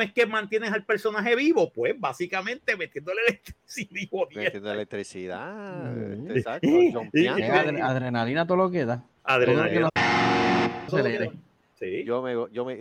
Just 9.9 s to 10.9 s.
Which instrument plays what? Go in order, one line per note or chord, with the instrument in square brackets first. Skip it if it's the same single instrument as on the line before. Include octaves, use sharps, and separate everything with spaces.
[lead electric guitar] F#2 A#2